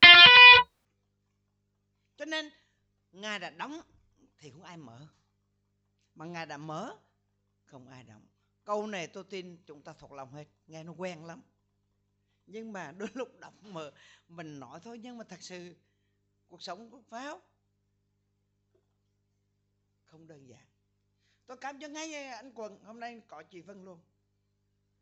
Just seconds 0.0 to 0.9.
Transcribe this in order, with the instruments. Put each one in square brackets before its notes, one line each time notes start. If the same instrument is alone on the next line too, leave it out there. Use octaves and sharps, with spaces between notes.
[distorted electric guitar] F4
F4
B4
B4